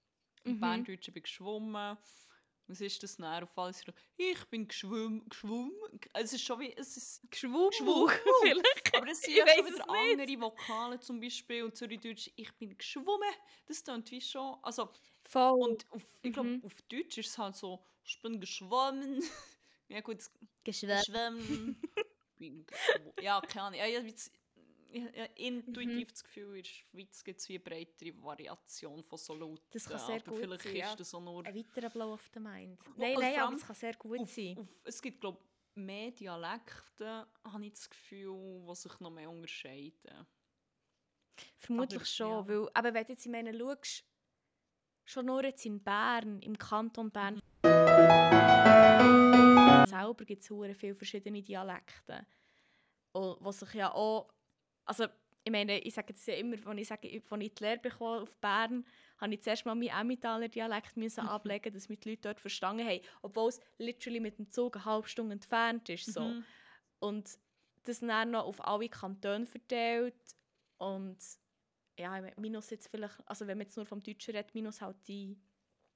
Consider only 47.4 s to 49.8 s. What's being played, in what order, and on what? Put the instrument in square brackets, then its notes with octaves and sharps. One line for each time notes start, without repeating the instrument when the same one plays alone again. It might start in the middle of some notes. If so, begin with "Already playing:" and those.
[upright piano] E3 D#5
E5
E3
G#5
A2 F#5
F#5
A3 E5
F#5
B3
B3
G#5
C#3 F#5